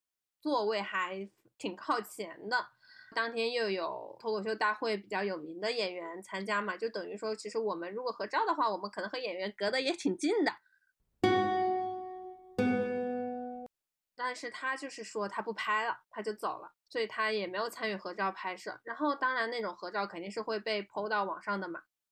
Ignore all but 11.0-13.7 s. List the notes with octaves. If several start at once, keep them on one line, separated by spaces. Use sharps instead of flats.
F#4
B3